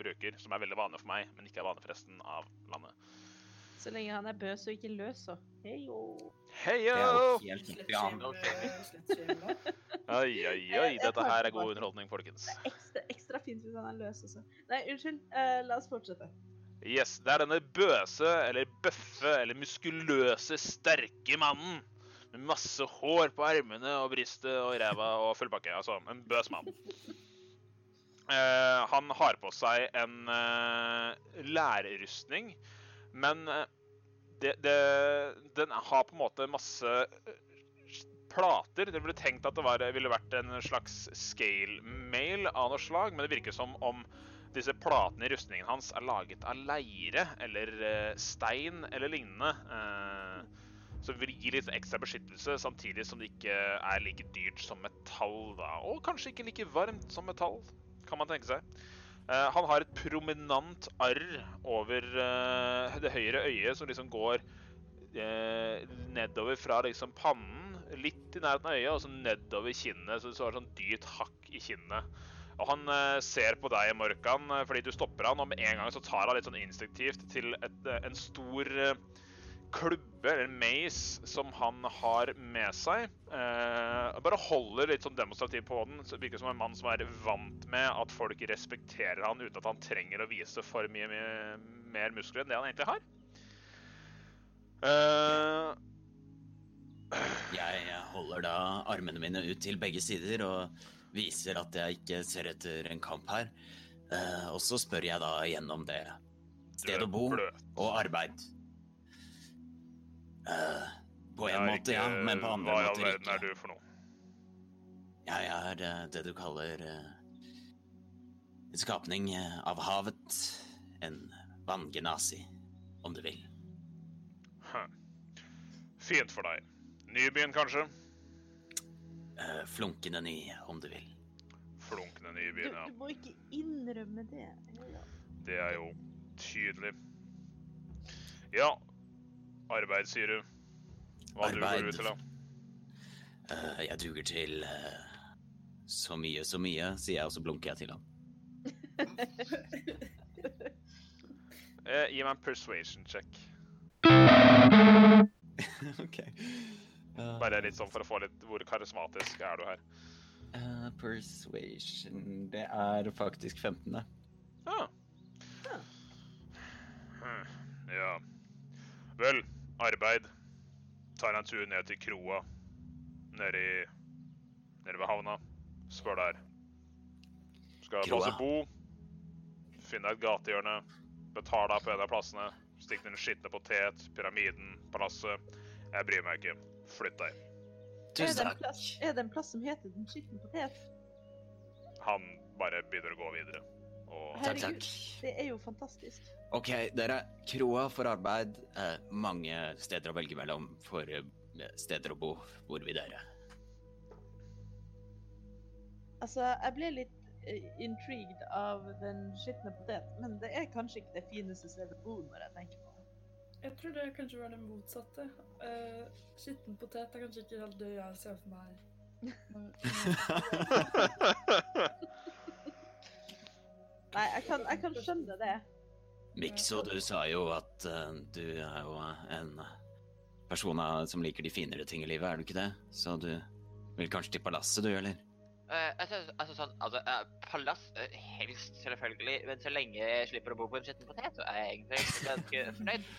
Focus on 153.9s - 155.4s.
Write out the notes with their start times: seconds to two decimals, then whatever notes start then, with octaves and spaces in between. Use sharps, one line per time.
154.05 C3 E4
154.27 B3 C4 D#5 E5
154.72 G#3 A3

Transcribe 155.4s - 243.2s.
ok. Bare litt sånn for å få litt Hvor karismatisk er du her? Eh, persuasion Det er faktisk 15. Ah. Ah. Ja. Ja. Vel, arbeid. Tar en tur ned til kroa. Nede i Nede ved havna. Spør der. Skal Kroa? passe bo. Finne et gatehjørne. Deg på en av plassene. Stikk den en skitne potet, pyramiden, palasset. Jeg bryr meg ikke. Flytt deg. Er Tusen det, en takk. plass, er det en plass som heter Den skitne potet? Han bare begynner å gå videre. Og Takk, Herregud, takk. det er jo fantastisk. Ok, dere. Kroa for arbeid. Eh, mange steder å velge mellom for eh, steder å bo. Hvor vil dere? Altså, jeg ble litt eh, intrigued av Den skitne potet, men det er kanskje ikke det fineste stedet å bo når jeg tenker på. Jeg tror det kanskje var det motsatte. Uh, skitten potet er kanskje ikke helt det jeg ser for meg. Nei, jeg kan, jeg kan skjønne det. Mikso, du sa jo at uh, du er jo en person som liker de finere ting i livet, er du ikke det? Så du vil kanskje til palasset, du, eller? Eh, altså, altså sånn, altså, eh, Palass eh, helst, selvfølgelig, men så lenge jeg slipper å bo på en skitten potet, så er jeg egentlig ganske fornøyd.